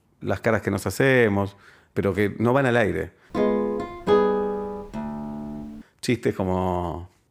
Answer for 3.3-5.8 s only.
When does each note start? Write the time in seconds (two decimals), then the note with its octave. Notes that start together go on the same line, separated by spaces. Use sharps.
3.35 G#3 B3 F4
3.80 F4
4.07 G3 B3 D#4 G#4
4.94 D2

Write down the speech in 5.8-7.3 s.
Chistes como,